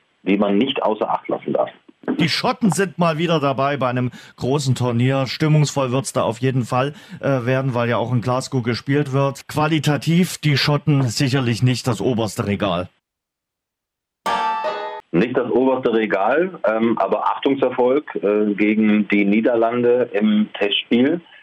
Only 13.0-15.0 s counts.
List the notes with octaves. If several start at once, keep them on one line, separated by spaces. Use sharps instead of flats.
A#3 G4 A4 G#5
G#4 B4 D#5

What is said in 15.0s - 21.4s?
Nicht das oberste Regal, ähm, aber Achtungserfolg äh, gegen die Niederlande im Testspiel.